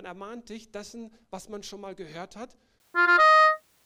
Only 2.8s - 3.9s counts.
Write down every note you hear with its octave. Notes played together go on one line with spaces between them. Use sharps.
F4
F4
D#5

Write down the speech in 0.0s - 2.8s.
ermahnt dich, dessen, was man schon mal gehört hat,